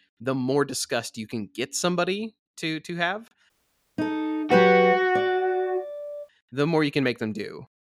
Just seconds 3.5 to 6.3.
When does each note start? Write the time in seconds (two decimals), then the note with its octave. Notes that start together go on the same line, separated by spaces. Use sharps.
3.98 D#4 A4
4.51 F#3 F#4 G4 B4
5.15 D5